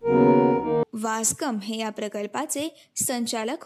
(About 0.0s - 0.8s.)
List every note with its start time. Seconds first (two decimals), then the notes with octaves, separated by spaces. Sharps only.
0.03 D#2 C#3 F#3 B3 A#4
0.62 D#3 A#3 D#4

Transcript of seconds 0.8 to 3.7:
वास्कम हे या प्रकल्पाचे संचालक